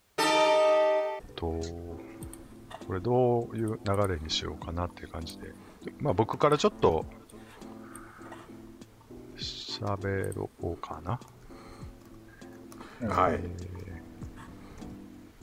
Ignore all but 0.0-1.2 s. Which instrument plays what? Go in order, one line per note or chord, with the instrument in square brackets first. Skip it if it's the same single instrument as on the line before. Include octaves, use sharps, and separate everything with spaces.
[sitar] D#4 G4 A4